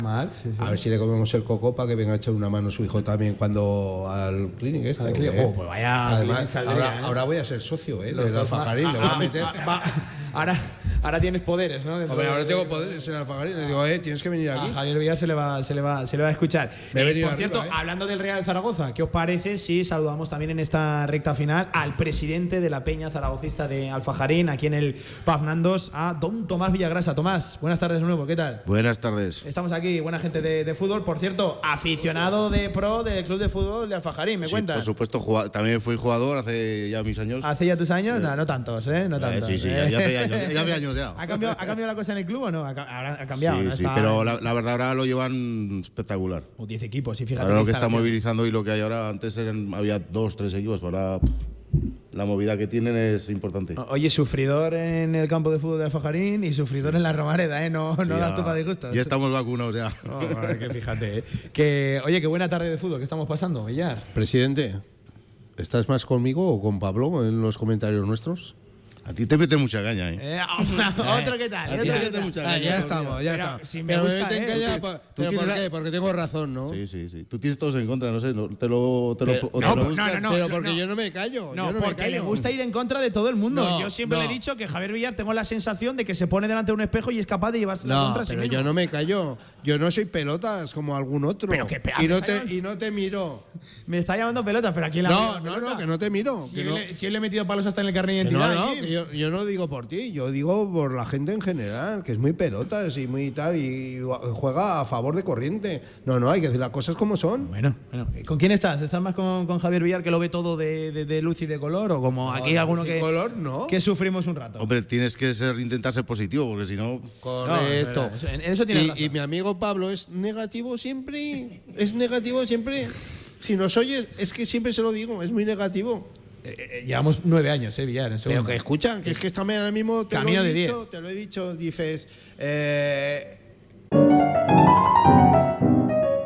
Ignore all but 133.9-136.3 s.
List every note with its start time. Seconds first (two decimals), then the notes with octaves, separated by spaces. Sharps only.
133.92 D3 G3 A#3 D4 C#5
134.10 F#5
134.20 F5
134.35 E5
134.48 C3 D#3 F#3 G#5
134.58 A5
134.67 B5
134.77 C6
134.85 B5
134.95 A#5
135.04 F2 C#3 F#3 B3 G5
135.18 F#5
135.33 E5
135.60 B2 G3 C4 D#4
135.89 D#5
136.03 C#5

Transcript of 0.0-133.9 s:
Marc, sí, sí. A ver si le comemos el coco para que venga a echar una mano su hijo también cuando al clinic este. Al clinic. Oh, pues vaya Además, saldría, ahora, ¿eh? ahora voy a ser socio, ¿eh? Los dos le voy a Ah, meter. ah, va- ahora, ahora tienes poderes, ¿no? Hombre, ahora tengo poderes en Alfajarín. Le digo, eh, tienes que venir A aquí. Javier Villar se le va, se le va, se le va a escuchar. Me he Eh, venido por arriba, cierto, ¿eh? hablando del Real Zaragoza, ¿qué os parece si saludamos también en esta recta final al presidente de la Peña Zaragocista de Alfajarín, aquí en el Paz Nandos, a don Tomás Villagrasa? Tomás, buenas tardes de nuevo, ¿qué tal? Buenas tardes. Estamos aquí, buena gente de, de fútbol. Por cierto, aficionado de pro del Club de Fútbol de Alfajarín, ¿me Sí, cuentas? por supuesto, también fui jugador hace ya mis años. ¿Hace ya tus años? No, no tantos, ¿eh? No Eh, tantos. sí, sí, ¿eh? ya hace años, ya hace años ya. ¿Ha cambiado, ¿Ha cambiado la cosa en el club o no? Ha, ha cambiado, sí, ¿no? sí, Está- pero la, la verdad ahora lo llevan espectacular. O 10 equipos, y fíjate. Ahora qué lo que está movilizando y lo que hay ahora, antes eran, había dos, tres equipos, pero ahora la movida que tienen es importante. Oye, sufridor en el campo de fútbol de Alfajarín y sufridor en la Romareda, ¿eh? No, Sí, no das para disgustos. Ya estamos vacunados ya. Que fíjate, ¿eh? Que, oye, qué buena tarde de fútbol que estamos pasando, Villar. Presidente, ¿estás más conmigo o con Pablo en los comentarios nuestros? A ti te mete mucha caña, ¿eh? Eh, otro que tal, A ti otro te que mete tal. mucha Ah, caña. ya estamos, ya Pero está. si me Pero gusta, meten ¿eh? calla, Tú- pa- tú ¿Pero por qué? Porque tengo razón, ¿no? Sí, sí, sí. Tú tienes todos en contra, no sé, no- te lo, te lo, Pero- o te no, lo no, buscas. no, no, pero no, porque no. yo no me callo. No, yo no me porque le gusta ir en contra de todo el mundo. No, yo siempre no. le he dicho que Javier Villar tengo la sensación de que se pone delante de un espejo y es capaz de llevarse la No, contra sí pero mismo. yo no me callo. Yo no soy pelotas como algún otro. Pero que y, no te, y no te miro. Me está llamando pelota, pero aquí la No, no, no, que no te miro. Si, él, no, le- he metido palos hasta en el carnet de no, identidad. no, que yo, yo no digo por ti, yo digo por la gente en general, que es muy pelotas y muy tal, y juega a favor de corriente. No, no, hay que decir las cosas como son. Bueno, bueno. ¿Con quién estás? ¿Estás más con, con Javier Villar que lo ve todo de, de- de luz y de color? ¿O como aquí hay de alguno que, color, no. que sufrimos un rato? Hombre, tienes que ser, intentar ser positivo, porque si no. Correcto. No, eso- en eso tienes y, razón. y mi amigo Pablo es negativo siempre. Es negativo siempre. Si nos oyes, es que siempre se lo digo, es muy negativo. Eh, eh, llevamos nueve años, ¿eh, Villar? En Pero segundo. que escuchan, que es que esta mañana mismo te Camino lo he de dicho, 10. te lo he dicho, dices, eh,